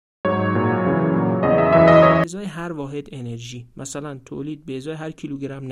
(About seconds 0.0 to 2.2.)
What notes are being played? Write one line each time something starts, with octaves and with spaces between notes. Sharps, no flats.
G#2 F#3 C#5
A#2 F#3
F#2 C#3 E3
A#2 F#3
E2 C#3 F#3 D#5
E5
F#2 E3 E5
D#5
E3 C#5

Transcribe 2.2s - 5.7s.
ازای هر واحد انرژی. مثلا تولید به ازای هر کیلوگرم